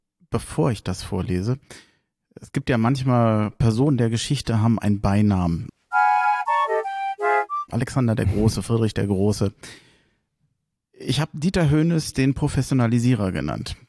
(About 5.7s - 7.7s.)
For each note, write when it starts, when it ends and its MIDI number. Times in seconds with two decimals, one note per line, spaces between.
5.92 6.41 78
5.92 6.41 80
5.92 6.41 83
5.92 6.41 89
6.47 6.64 74
6.47 6.64 81
6.47 6.64 82
6.47 6.64 85
6.68 6.79 67
6.68 6.79 69
6.68 6.79 75
6.85 7.11 79
7.20 7.39 65
7.20 7.39 68
7.20 7.39 72
7.20 7.39 76
7.50 7.61 86